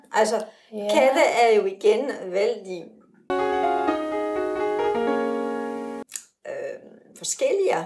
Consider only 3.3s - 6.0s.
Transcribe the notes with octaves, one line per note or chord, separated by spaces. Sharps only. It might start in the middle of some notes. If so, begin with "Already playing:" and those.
Already playing: C#4 F#4 C#5 F#5
G#4 G#5
F#5
F4 F5
F5
D#4 D#5
G#4
F#4
F#4
G#4
A#4
G#4
A#3 A#4
C#4 C#5